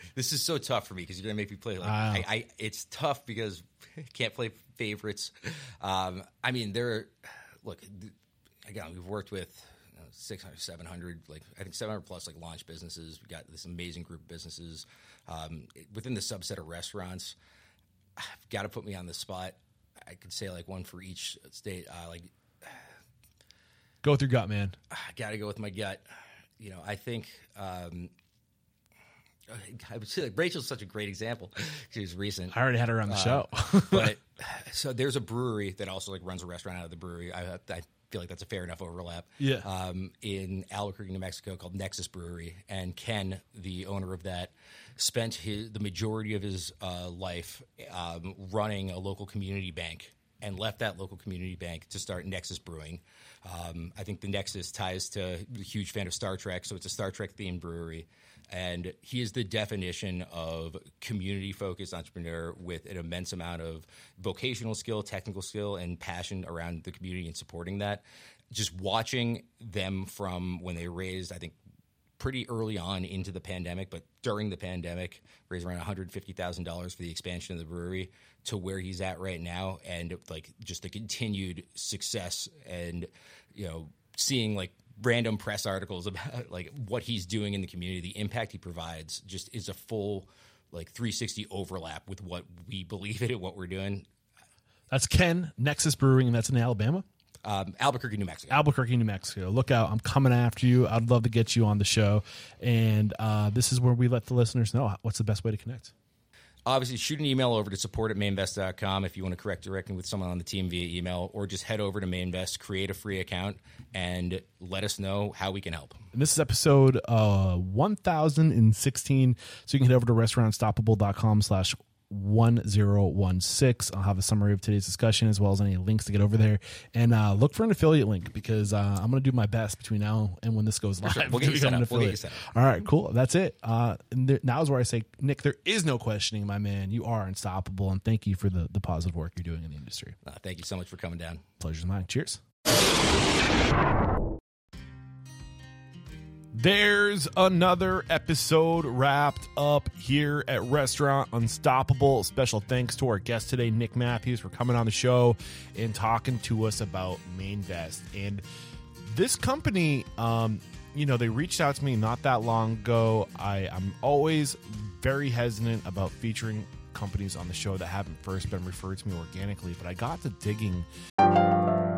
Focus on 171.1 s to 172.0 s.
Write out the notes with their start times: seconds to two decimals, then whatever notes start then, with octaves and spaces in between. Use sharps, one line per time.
171.18 G2 G5
171.23 F3
171.36 F5
171.51 F5
171.68 E5